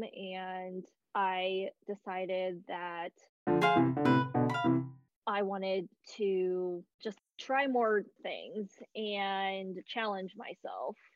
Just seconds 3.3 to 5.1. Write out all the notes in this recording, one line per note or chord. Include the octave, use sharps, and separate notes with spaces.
D3 F3
G#4 C5 F5
C3 E3
D3
A2 C3 B4
B2 D3
F5 B5
C3 E3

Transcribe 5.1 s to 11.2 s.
I wanted to just try more things and challenge myself.